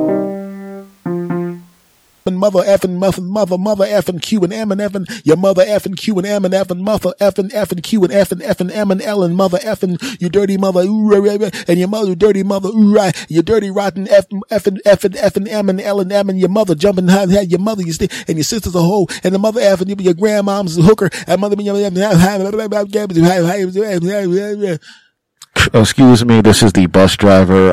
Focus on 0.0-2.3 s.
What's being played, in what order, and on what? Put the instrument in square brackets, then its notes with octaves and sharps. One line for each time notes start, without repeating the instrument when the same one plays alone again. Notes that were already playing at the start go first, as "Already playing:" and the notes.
Already playing: [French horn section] C3 D#3 C4 D#4
[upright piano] G3
F3
F3